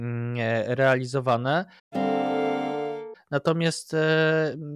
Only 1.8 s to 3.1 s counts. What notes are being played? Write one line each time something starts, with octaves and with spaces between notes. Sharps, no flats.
D3 G3 A#3 C4 A4 F5